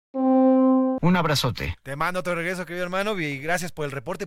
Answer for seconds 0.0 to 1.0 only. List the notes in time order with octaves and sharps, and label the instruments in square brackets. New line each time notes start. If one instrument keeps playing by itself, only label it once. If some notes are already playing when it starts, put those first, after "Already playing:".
[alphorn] C4